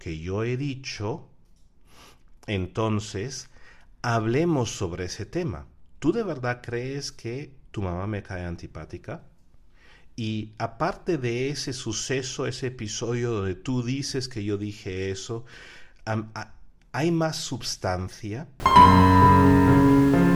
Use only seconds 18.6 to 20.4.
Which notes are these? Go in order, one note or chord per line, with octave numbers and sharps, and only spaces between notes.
C6
F#2 B5
C#3
C#3
F3